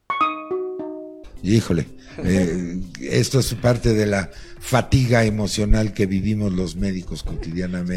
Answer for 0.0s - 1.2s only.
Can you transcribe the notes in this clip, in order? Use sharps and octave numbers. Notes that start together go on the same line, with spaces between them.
C#6
D#4 D#6
F#4
D#4